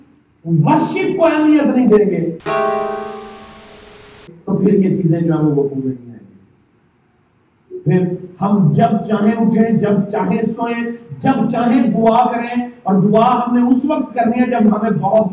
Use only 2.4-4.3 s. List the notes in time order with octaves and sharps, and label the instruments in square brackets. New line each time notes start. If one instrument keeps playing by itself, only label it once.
[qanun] G#3 A3 G4 C#5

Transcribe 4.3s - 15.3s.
تو پھر یہ چیزیں جو ہیں وہ وقوع نہیں آئیں گی۔ پھر ہم جب چاہیں اٹھیں، جب چاہیں سوئیں، جب چاہیں دعا کریں، اور دعا ہم نے اس وقت کرنی ہے جب ہمیں بہت